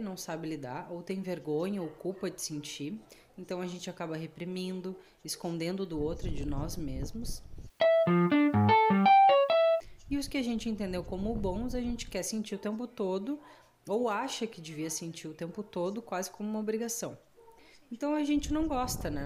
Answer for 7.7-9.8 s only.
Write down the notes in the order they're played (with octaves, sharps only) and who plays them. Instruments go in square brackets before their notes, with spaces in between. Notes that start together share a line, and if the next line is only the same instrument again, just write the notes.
[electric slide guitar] E5
F3
D4
G#2
A4
G3
G5
C#5
E5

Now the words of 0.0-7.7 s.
não sabe lidar, ou tem vergonha ou culpa de sentir, então a gente acaba reprimindo, escondendo do outro de nós mesmos.